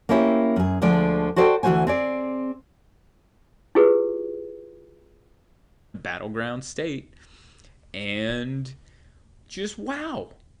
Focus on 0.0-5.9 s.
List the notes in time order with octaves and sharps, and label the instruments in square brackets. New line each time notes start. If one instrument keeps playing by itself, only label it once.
[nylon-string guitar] A#3 C4 C#4 E4 G4
F#2 G#4
D2 D3 F3 G#3 D5
F#4 A4 C5 D5 F5 G5
D2 E3 A3 F#4 C5 G#5
C4 G#4 D5
[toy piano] E4 F4 G4 G#4 B4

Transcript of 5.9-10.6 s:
battleground state." And just wow.